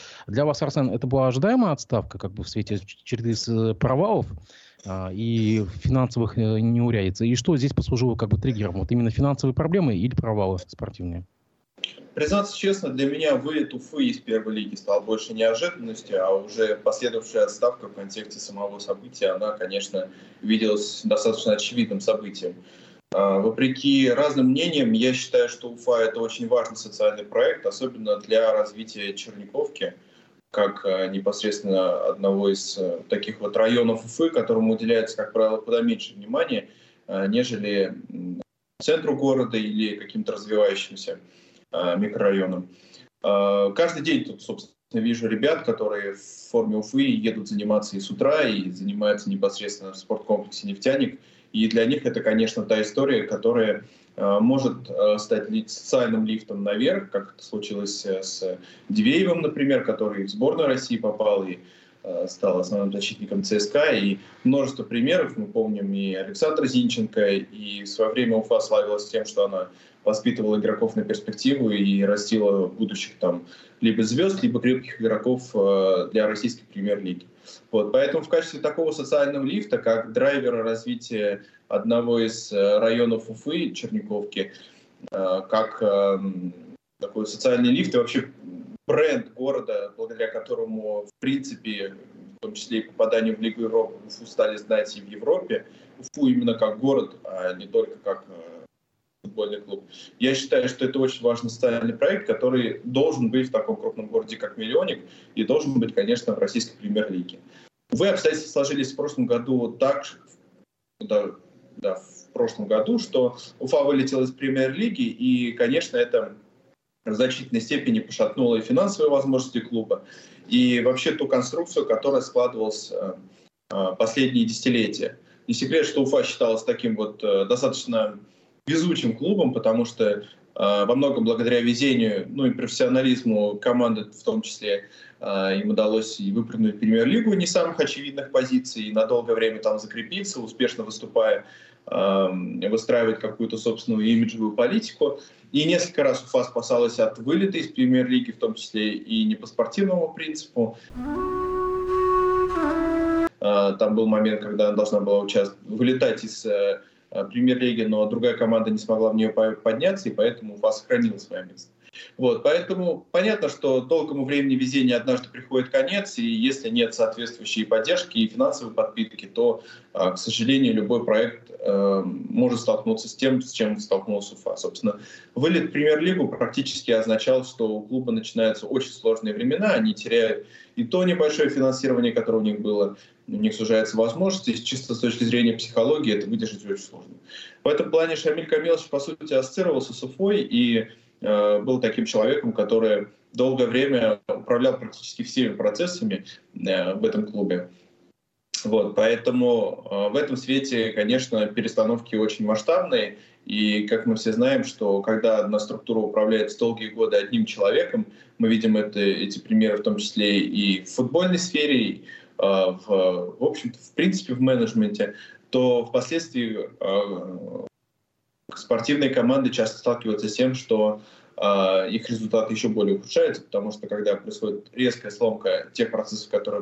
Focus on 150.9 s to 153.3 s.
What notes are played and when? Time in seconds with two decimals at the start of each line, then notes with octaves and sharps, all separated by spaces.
150.95 B3
151.05 D4
151.16 F#4
151.87 F#4
152.49 F#4
152.56 E4
152.63 D4
152.71 E4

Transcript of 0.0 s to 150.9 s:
Для вас, Арсен, это была ожидаемая отставка, как бы в свете череды э, провалов а, и финансовых э, неурядиц? И что здесь послужило как бы триггером? Вот именно финансовые проблемы или провалы спортивные? Признаться честно, для меня вылет Уфы из первой лиги стал больше неожиданностью, а уже последовавшая отставка в контексте самого события, она, конечно, виделась достаточно очевидным событием. А, вопреки разным мнениям, я считаю, что Уфа– это очень важный социальный проект, особенно для развития Черниковки, как а, непосредственно одного из а, таких вот районов Уфы, которому уделяется, как правило, куда меньше внимания, нежели центру города или каким-то развивающимся Э, микрорайоном. Э, каждый день тут, собственно, вижу ребят, которые в форме Уфы едут заниматься и с утра, и занимаются непосредственно в спорткомплексе «Нефтяник». И для них это, конечно, та история, которая э, может стать социальным лифтом наверх, как это случилось с Дивеевым, например, который в сборную России попал, и стал основным защитником ЦСКА. И множество примеров, мы помним и Александра Зинченко, и в свое время Уфа славилась тем, что она воспитывала игроков на перспективу и растила будущих там либо звезд, либо крепких игроков э, для российской премьер-лиги. Вот, поэтому в качестве такого социального лифта, как драйвера развития одного из э, районов Уфы, Черниковки, как эм, такой социальный лифт и вообще бренд города, благодаря которому, в принципе, в том числе и попаданию в Лигу Европы, Уфу стали знать и в Европе. Уфу именно как город, а не только как э, футбольный клуб. Я считаю, что это очень важный социальный проект, который должен быть в таком крупном городе, как Миллионник, и должен быть, конечно, в российской премьер-лиге. Увы, обстоятельства сложились в прошлом году так, да, да, в прошлом году, что Уфа вылетела из премьер-лиги, и, конечно, это в значительной степени пошатнуло и финансовые возможности клуба, и вообще ту конструкцию, которая складывалась э, э, последние десятилетия. Не секрет, что Уфа считалась таким вот э, достаточно везучим клубом, потому что во многом благодаря везению, ну и профессионализму команды в том числе, им удалось и выпрыгнуть в премьер-лигу не самых очевидных позиций, и на долгое время там закрепиться, успешно выступая, выстраивать какую-то собственную имиджевую политику. И несколько раз Уфа спасалась от вылета из премьер-лиги, в том числе и не по спортивному принципу.